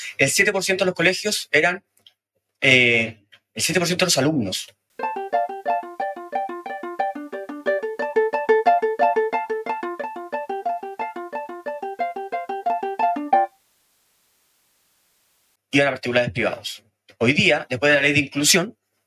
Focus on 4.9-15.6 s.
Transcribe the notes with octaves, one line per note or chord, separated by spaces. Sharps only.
C5 A5
G4
D5 F5 A5
G4
D5 F5 A5
F4
D5 G5
F4
D5 G5
F4
D5 G5
F4
D5 G5
D4
G4 D5
D4
G4 D5
A4
D5 A5
A4
D5 A5
A4
D5 F5 A5
A4
D5 F5 A5
A4
F5 A5
A4
F5 A5
F4
D5
A5
F4
D5 A5
G4
F5 A5
G4
F5 A5
F4
D5 A5
F4
D5 A5
G4
C5 F5
G4
C5 F5
G4
F5 A5
G4
F5 A5
D4
F4 D5 G5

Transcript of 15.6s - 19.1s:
iban a particulares privados. Hoy día, después de la ley de inclusión,